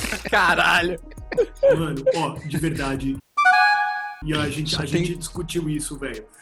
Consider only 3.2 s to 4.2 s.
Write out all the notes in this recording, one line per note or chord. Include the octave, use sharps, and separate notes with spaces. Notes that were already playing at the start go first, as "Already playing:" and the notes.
D6
F#5
G#5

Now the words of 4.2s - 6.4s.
E a gente, a tem- gente discutiu isso, velho.